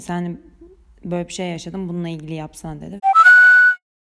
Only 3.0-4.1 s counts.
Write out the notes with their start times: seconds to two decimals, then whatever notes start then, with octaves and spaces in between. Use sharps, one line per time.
3.04 G5
3.14 E6
3.25 F#6